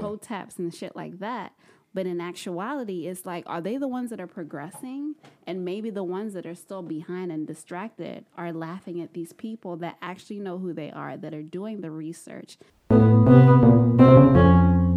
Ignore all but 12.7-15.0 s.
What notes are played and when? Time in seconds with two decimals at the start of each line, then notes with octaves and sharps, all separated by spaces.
12.90 A2 B3
13.27 C3 B3
13.63 A#2
13.99 B2 C4
14.08 C3
14.17 C#3
14.35 F2 C#4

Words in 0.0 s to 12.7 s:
Hoteps and shit like that. But in actuality, it's like, are they the ones that are progressing? And maybe the ones that are still behind and distracted are laughing at these people that actually know who they are, that are doing the research